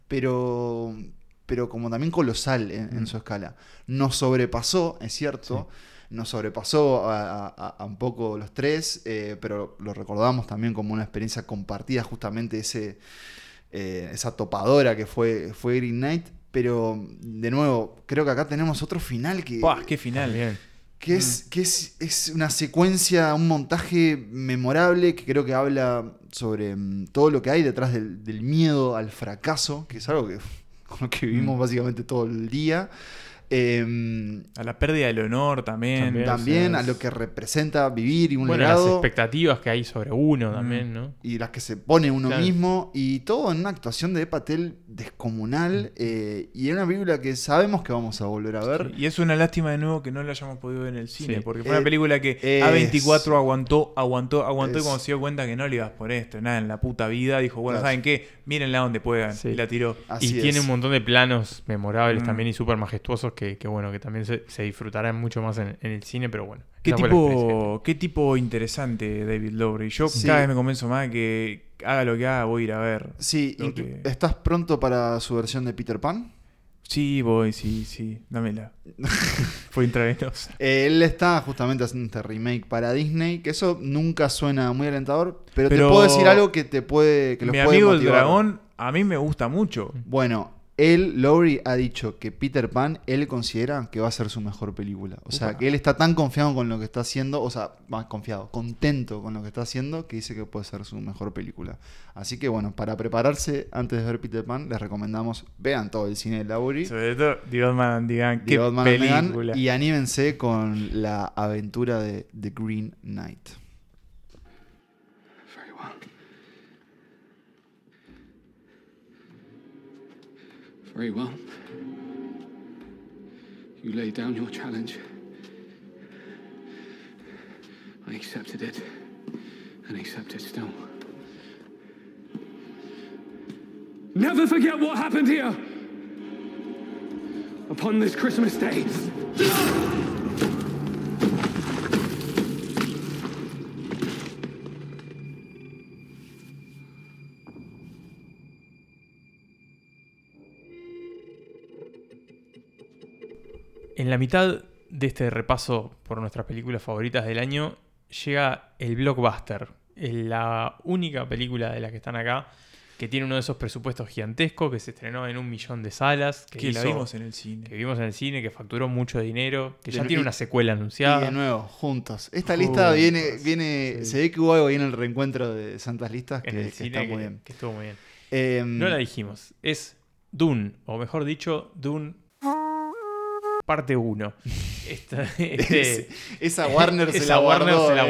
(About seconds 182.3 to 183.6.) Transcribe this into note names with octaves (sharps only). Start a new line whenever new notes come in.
C#4
D#4
A#4
G#4
G#4